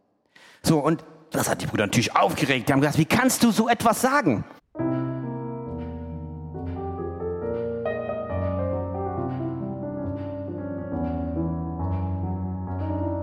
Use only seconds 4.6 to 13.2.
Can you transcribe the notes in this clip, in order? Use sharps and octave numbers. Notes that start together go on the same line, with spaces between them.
D#4
C3 E4
A#3
E2
D#3
F2 F#4
G4
F3 G#4
A4
A#2 A#4
G#3 D#5
D#5
F#2 D5
C5
F#3
G4
F#4
C3 F4
E4
G3
D4
C#4
G2 D4
F3 D4
C#4
C#4
E2
E3
F#2
F#3
F#2 C#4
D#4
D4
E4